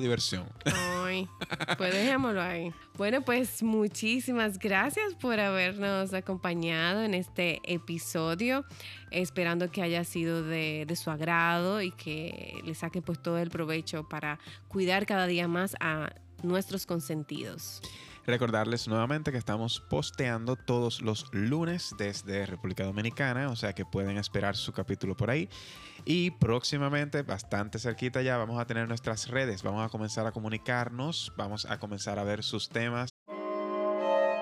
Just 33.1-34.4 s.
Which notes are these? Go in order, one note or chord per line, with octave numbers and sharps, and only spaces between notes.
F#3 G#3 D#4 C6
C#5 D#5 E5 A5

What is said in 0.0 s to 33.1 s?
diversión. Ay, pues dejémoslo ahí. Bueno, pues muchísimas gracias por habernos acompañado en este episodio, esperando que haya sido de, de su agrado y que le saquen pues todo el provecho para cuidar cada día más a nuestros consentidos. Recordarles nuevamente que estamos posteando todos los lunes desde República Dominicana, o sea que pueden esperar su capítulo por ahí. Y próximamente, bastante cerquita ya, vamos a tener nuestras redes, vamos a comenzar a comunicarnos, vamos a comenzar a ver sus temas,